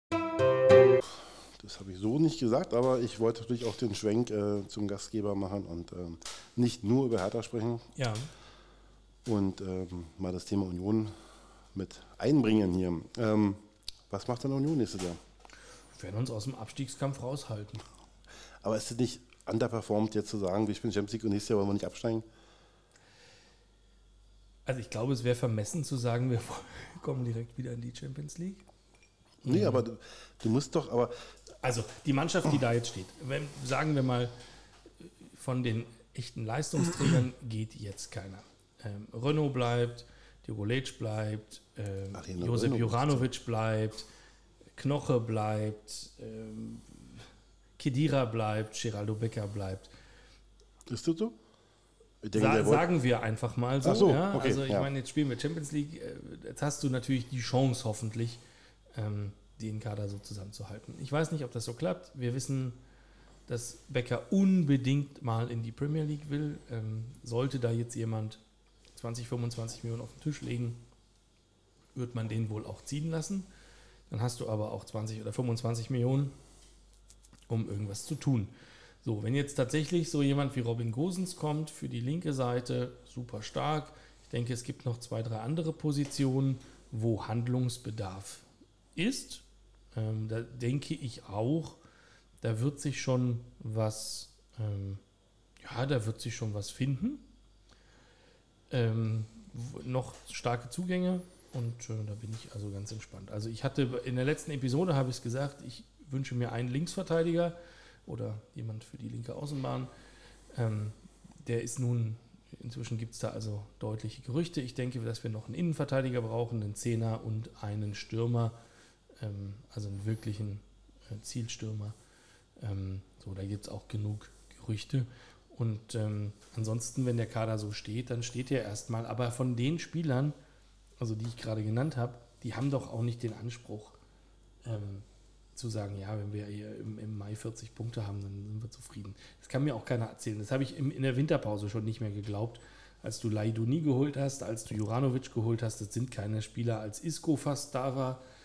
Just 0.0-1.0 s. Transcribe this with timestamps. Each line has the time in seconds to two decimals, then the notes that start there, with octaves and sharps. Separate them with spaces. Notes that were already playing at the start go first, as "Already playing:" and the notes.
0.12 E4
0.39 C3
0.69 B2 C4 G4